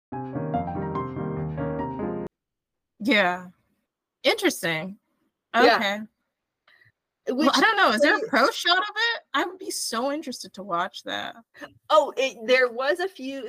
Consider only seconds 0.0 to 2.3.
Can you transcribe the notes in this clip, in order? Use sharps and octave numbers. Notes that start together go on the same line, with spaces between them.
C3 G#5
D#3 A#3 C#4
F2 F5
G5
D#3 G3
A#5
C3 C6
D#3 G3 A#3
D#2
D#3 A#3 C#4
C3 A#5
F3 G#3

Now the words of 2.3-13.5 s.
Yeah, interesting. Yeah. Which well, I don't know. Is there a pro shot of it? I would be so interested to watch that. Oh, it, there was a few.